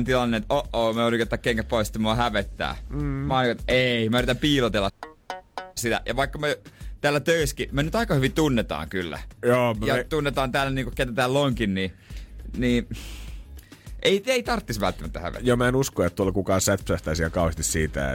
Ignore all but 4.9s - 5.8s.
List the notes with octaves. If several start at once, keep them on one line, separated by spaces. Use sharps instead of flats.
D#3
F#3
F#3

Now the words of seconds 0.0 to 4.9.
tilanne, että oh, oh mä yritän ottaa kengät pois, sitten mua hävettää. Mm. Mä aina, että ei, mä yritän piilotella